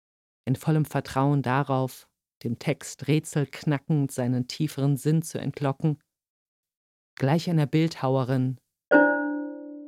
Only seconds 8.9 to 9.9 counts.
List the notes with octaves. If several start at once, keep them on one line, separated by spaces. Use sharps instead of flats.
D4 E4 C5 D5